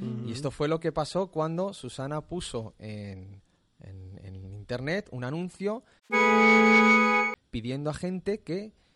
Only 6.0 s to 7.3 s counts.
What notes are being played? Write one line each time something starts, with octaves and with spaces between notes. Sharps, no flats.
A3 G#4 B4 G#5 C#7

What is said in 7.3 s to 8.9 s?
pidiendo a gente que